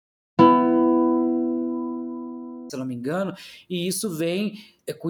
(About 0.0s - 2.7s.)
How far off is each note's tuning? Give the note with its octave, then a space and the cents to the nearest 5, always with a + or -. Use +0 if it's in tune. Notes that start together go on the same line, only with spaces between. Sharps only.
B3 +20 E4 +15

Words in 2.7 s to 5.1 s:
se não me engano, e isso vem é, com